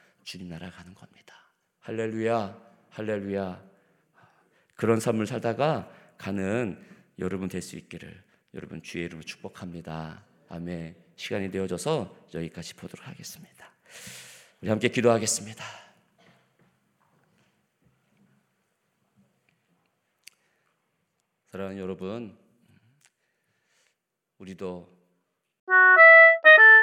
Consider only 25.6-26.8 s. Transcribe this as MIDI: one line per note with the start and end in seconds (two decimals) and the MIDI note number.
25.70 25.94 66
25.97 26.31 76
26.45 26.54 75
26.58 26.79 69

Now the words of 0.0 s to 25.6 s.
주님 나라 가는 겁니다. 할렐루야. 할렐루야. 그런 삶을 살다가 가는 여러분 될 수 있기를 여러분 주의 이름으로 축복합니다. 아멘. 시간이 되어져서 여기까지 보도록 하겠습니다. 우리 함께 기도하겠습니다. 사랑하는 여러분, 우리도